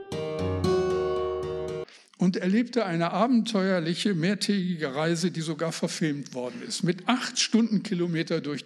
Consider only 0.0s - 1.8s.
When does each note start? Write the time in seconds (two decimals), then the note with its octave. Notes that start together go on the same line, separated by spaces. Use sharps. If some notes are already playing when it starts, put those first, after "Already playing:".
Already playing: G4
0.12 D#3
0.39 F#2
0.64 D#2 F#4
0.90 D#3
1.16 D#2
1.43 D#3
1.68 D#3